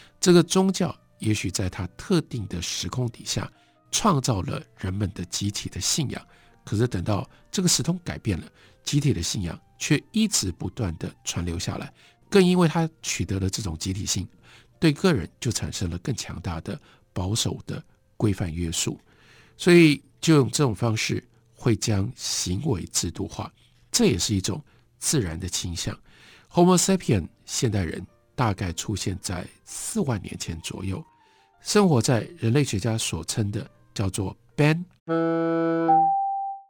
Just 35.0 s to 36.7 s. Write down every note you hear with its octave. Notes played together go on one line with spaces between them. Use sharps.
E3
G5